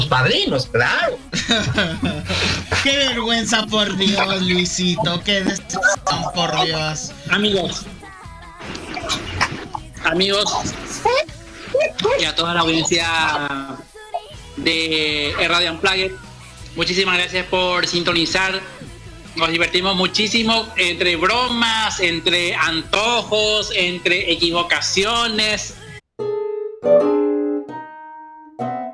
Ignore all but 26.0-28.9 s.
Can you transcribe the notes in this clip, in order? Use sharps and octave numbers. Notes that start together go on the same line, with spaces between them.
G#4 A4
F3 B3 G#4 D5
C4 D4 G#4 G#5 A5
D#4
B3 C4 E5 F#5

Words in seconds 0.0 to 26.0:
padrinos, claro. qué vergüenza, por Dios, Luisito. Qué destrucción, por Dios. Amigos. Amigos. Y a toda la audiencia de Radio Unplugged Muchísimas gracias por sintonizar. Nos divertimos muchísimo entre bromas, entre antojos, entre equivocaciones.